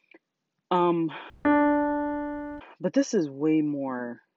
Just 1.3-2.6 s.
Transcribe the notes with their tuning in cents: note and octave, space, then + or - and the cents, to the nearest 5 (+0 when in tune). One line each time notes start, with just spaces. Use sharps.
D4 -5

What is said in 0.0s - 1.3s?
Um,